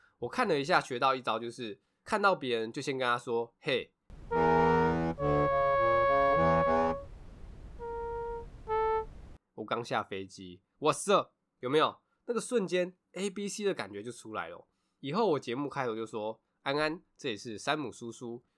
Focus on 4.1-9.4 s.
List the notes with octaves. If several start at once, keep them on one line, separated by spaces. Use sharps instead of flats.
E2 E3 A#4
D2 D3 C#5
C#3
A#2
C#3
D3
E2 E3
E2 E3
A#4
A4